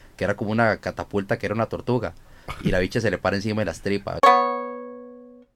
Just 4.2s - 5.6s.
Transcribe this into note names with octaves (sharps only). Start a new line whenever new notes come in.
B3 C#5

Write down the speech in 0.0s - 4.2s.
Que era como una catapulta, que era una tortuga. Y la bicha se le para encima de las tripas.